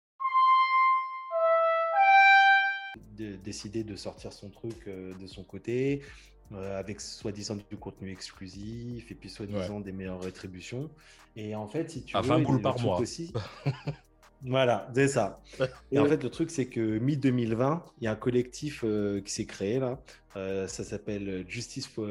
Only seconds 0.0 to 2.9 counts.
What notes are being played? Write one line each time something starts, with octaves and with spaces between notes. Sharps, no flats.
C6
E5
G5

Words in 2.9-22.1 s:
décidé de sortir son truc de son côté. Euh, avec soi-disant du contenu exclusif et puis soi-disant des meilleures rétributions. Et en fait, si tu à veux, 20 boules par mois. Aussi... voilà, c'est ça. Et en fait, le truc, c'est que mi-2020, il y a un collectif euh, qui s'est créé là. Euh, ça s'appelle Justice